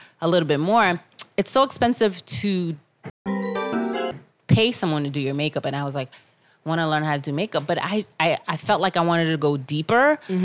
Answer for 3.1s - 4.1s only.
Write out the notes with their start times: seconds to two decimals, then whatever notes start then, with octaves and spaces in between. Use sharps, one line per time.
3.26 G3 C4 A#4 B4
3.42 B5
3.55 G4 A4 D5 A5 D6
3.72 A#3 E4 F#4 G4
3.93 G#4 C5 F5 F#5 E6 G#6